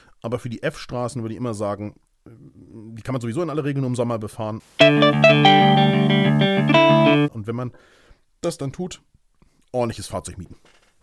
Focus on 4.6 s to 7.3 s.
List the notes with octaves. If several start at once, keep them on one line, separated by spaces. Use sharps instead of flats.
D3 E5
D2
D5
D2
E5
D3
G3 G5
D2
G3
D2
G3
D2
G3
D2
D4
D3 E4
D2
D3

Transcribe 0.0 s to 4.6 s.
Aber für die F-Straßen würde ich immer sagen, äh, die kann man sowieso in aller Regel nur im Sommer befahren.